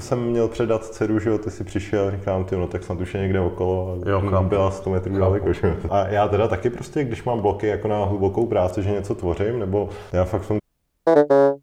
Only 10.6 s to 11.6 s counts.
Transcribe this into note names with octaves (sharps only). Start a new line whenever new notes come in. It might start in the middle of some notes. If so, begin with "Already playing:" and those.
E3
D3
C#3